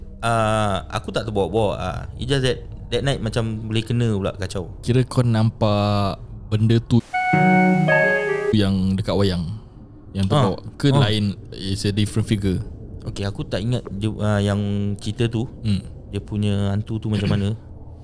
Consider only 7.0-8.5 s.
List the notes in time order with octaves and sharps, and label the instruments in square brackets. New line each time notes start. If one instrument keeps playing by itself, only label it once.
[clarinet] F#5
[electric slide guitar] D#3 F#3
[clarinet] C#5 [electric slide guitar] D#5 A5
[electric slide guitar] G#4
[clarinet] G4